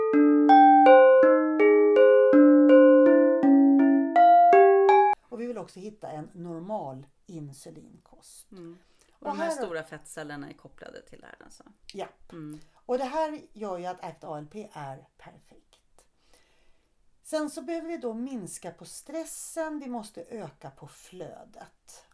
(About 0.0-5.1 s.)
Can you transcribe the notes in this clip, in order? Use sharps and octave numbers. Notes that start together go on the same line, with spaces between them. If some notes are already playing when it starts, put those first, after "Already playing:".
Already playing: A4
D4
G5
C5
D#4
G#4
C5
D4
C5
E4
C#4
E4
F5
G4
G#5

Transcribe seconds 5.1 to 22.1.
Och vi vill också hitta en normal insulinkost. Mm. Och, och de här, här stora fettcellerna är kopplade till det här alltså? Ja. Mm. Och det här gör ju att ACT ALP är perfekt. Sen så behöver vi då minska på stressen, vi måste öka på flödet.